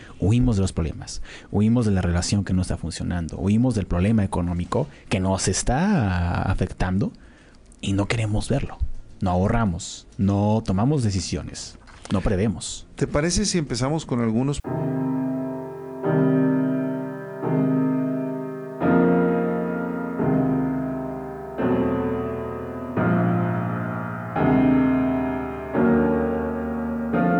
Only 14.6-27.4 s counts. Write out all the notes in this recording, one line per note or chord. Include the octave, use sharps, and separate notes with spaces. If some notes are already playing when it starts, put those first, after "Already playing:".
F2 C3 D#3
C3 D#3 G3
C3 D#3 G#3
F2 C#3 F3 A#3 D#4
C#2 C3 D#3 G#3
E2 B2 F#3 A3 C4
A#1 G#2 F3
D2 C3 D#3 G#3
D#2 D3 F#3 A#3 C#4
D3 F3 A3 C4 F4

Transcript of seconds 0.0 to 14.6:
Huimos de los problemas, huimos de la relación que no está funcionando, huimos del problema económico que nos está afectando y no queremos verlo. No ahorramos, no tomamos decisiones, no prevemos. ¿Te parece si empezamos con algunos